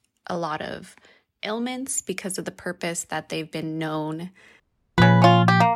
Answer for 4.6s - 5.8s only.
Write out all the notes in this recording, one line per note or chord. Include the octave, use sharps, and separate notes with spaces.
A#2 C#3 F3 B4
C#4 F4
G4
A#3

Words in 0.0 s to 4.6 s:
a lot of ailments because of the purpose that they've been known